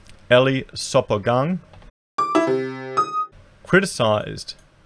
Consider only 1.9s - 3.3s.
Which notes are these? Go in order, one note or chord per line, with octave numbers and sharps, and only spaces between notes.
D6
E4
C3
D#6